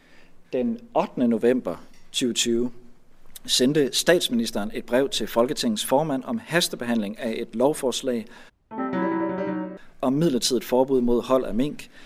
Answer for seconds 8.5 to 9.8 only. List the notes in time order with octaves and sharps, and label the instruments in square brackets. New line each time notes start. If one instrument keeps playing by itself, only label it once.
[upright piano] A3
[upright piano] G3 [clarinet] C4
[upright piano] F#3 [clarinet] E4
[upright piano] G3
F#3
G3
F#3
[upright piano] G3 [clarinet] D#4
[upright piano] F#3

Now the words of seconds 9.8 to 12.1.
om midlertidigt forbud mod hold af mink,